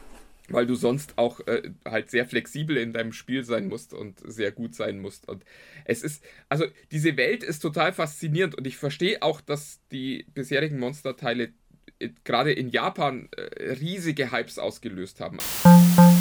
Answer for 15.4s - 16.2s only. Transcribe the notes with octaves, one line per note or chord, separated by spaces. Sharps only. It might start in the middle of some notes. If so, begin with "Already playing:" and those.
F3
F3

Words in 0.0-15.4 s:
weil du sonst auch äh, halt sehr flexibel in deinem Spiel sein musst und sehr gut sein musst. Und es ist, also diese Welt ist total faszinierend und ich verstehe auch, dass die bisherigen Monsterteile gerade in Japan äh, riesige Hypes ausgelöst haben.